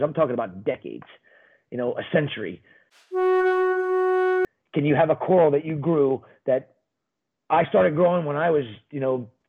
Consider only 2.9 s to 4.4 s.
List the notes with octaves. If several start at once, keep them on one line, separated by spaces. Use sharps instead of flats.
F#4
F#4
F#4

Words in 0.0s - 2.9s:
I'm talking about decades, you know, a century